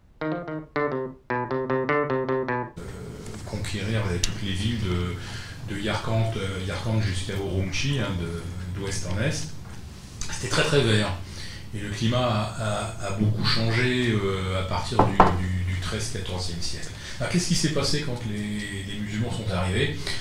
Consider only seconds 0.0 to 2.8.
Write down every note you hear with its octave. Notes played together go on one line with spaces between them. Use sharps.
D#3
F3
D#3
D3
C3
B2
C3
C3
D3
C3
C3
B2